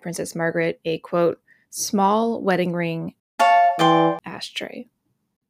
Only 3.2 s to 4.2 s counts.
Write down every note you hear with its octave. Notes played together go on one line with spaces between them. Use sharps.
C#5 F5 A5
E3 D5 G5 C6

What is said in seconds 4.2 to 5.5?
ashtray.